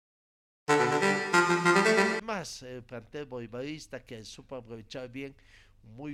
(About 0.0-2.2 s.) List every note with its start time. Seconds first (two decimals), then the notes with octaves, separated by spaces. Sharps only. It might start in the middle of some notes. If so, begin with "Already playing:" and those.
0.69 D3
0.79 B2
0.91 D3
1.02 G3
1.33 F3
1.49 F3
1.65 F3
1.75 G3
1.85 A3
1.97 G3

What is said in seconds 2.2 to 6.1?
más el plantel bolivarista que supo aprovechar bien. Muy